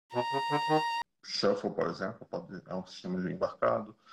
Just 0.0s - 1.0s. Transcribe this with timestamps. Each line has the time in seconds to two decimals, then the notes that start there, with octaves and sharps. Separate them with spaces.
0.14 B2 A#5
0.32 C#3
0.51 D3
0.69 D#3